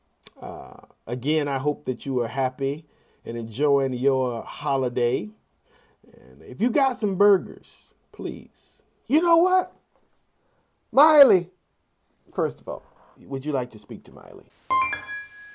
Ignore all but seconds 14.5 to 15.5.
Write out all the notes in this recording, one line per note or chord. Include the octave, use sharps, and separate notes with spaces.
C6
D7
G#6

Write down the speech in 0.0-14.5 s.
Uh, again, I hope that you are happy and enjoying your holiday. And if you got some burgers, please. You know what, Miley. First of all, would you like to speak to Miley?